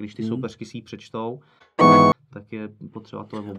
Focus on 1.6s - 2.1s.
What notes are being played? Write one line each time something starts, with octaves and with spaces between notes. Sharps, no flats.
G#1 G#2 E3 B3 D#4 C#6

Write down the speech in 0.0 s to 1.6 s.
Když ty Hmm. soupeřky si ji přečtou,